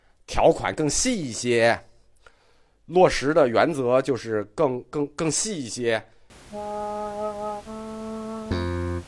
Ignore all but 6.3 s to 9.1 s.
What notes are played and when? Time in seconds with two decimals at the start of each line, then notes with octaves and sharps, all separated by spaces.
6.50 G#3
7.64 A3
8.51 F2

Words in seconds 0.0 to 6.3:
条款更细一些，落实的原则就是更更更细一些，